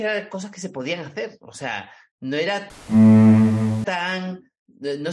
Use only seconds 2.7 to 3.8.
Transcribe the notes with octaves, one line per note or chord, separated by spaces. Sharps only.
A2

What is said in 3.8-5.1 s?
tan, no